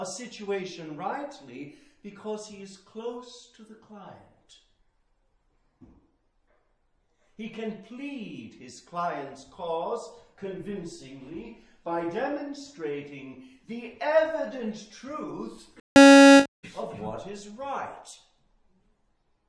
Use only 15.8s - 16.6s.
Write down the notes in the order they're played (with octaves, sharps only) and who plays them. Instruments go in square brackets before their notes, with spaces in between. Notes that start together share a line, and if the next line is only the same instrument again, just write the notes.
[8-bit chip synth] C#4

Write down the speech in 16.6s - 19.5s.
of what is right